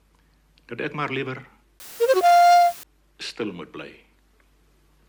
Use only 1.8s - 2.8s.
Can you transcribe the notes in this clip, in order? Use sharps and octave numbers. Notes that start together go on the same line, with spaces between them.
A#4
C5
F#4
F5